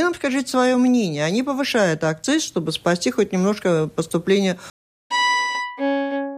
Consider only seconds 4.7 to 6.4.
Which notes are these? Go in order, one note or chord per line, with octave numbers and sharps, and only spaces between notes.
B5
C#4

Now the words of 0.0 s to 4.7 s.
нам скажите свое мнение. Они повышают акциз, чтобы спасти хоть немножко поступление,